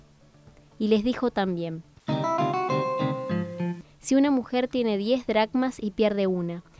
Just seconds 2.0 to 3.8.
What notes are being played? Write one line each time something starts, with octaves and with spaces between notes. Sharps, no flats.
D2 C3 D#3 G3 D#4
E4
D2 C3 D#3 G3 F4
F#4
D2 C3 D#3 G3 C5
D2 C3 D#3 G3
G#2 F3
F3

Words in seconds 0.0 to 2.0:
Y les dijo también,